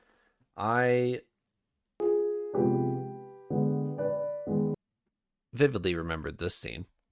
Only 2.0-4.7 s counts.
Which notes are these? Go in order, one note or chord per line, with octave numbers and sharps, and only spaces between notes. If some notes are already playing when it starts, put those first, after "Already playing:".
Already playing: F4 G#4
C3 F3 G#3 B3 G4 B4
D3 G#3 B3
B4 D5
D#3 G#3 B3